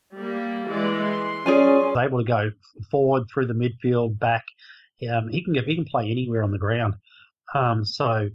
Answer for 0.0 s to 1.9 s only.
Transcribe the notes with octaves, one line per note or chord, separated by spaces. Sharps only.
G3 A#3
E3 G#3 D5
C6
C#4 G#4 D5 G#5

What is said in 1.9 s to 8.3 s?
able to go forward through the midfield, back. Um, he can get he can play anywhere on the ground. Um, so